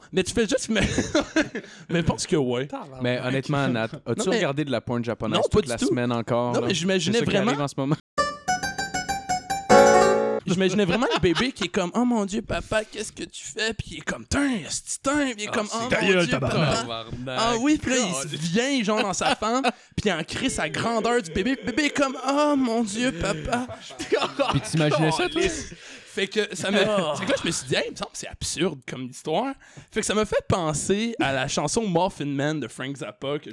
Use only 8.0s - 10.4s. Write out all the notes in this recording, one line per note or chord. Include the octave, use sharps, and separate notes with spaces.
D5
F#5
G5
G5
F#5
G5
F#5
G5
B2 A3 C#4 F#5
G5
F#5
F#4
G4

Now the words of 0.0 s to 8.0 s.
Mais tu fais juste. Mais, mais pense que ouais. Mais honnêtement, Nat, as-tu mais- regardé de la porn japonaise Non, toute la tout. semaine encore? Non, là? mais j'imaginais vraiment- arrive en ce moment.